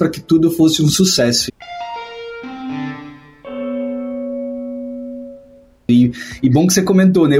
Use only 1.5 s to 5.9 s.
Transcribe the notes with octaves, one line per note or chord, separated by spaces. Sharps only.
F5
A#5
A#4
C4
D3
B3 A4 C5 C#5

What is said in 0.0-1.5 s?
para que tudo fosse um sucesso.